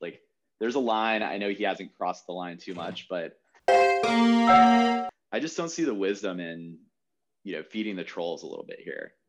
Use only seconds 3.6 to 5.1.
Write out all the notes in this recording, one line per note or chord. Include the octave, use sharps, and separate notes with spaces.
G4 C5 F5 G5
A#3 A4
C#5 F#5 E6